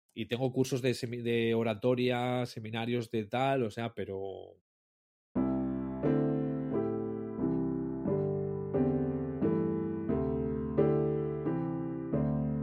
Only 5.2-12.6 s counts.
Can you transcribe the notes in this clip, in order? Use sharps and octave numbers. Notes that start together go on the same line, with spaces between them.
C2 C3 G3 E4
D3 A3 C4 E4
A2 A3 E4 G4
C2 C3 E3
G2 D3 G3
E2 D3 C4 G4
G2 E3 A3
D2 C3 A3
D3 A3 E4 G4
C3 E3 C4 G4
D2 D3 C4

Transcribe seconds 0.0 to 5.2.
Y tengo cursos de, de oratoria, seminarios de tal, o sea, pero...